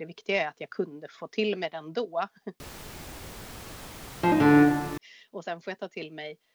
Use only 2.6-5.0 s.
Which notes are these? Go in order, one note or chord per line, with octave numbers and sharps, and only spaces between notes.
F3
D#4
D3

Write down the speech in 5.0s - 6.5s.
Och sen får jag ta till mig